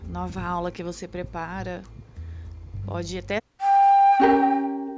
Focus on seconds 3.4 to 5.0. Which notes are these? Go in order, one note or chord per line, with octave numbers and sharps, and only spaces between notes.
G5
C#4 G4 A#4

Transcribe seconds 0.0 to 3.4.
nova aula que você prepara. Pode até